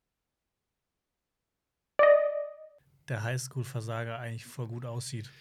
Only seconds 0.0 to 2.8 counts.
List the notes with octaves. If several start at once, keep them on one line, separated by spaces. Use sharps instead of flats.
D5 D#5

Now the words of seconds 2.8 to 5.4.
der Highschool-Versager eigentlich voll gut aussieht.